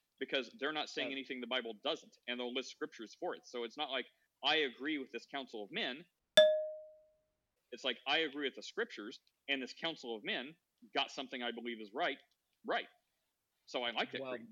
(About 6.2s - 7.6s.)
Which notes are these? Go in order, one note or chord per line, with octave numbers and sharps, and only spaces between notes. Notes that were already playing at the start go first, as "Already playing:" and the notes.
D#5